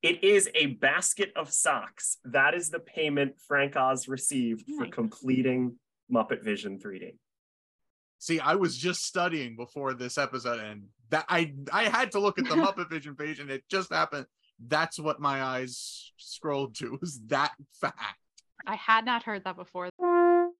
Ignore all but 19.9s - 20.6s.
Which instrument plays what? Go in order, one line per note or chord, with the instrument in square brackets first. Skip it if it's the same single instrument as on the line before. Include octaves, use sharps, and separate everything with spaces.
[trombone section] F4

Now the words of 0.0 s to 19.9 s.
It is a basket of socks. That is the payment Frank Oz received for completing Muppet Vision 3D. See, I was just studying before this episode, and that I I had to look at the Muppet Vision page, and it just happened. That's what my eyes scrolled to was that fact. I had not heard that before.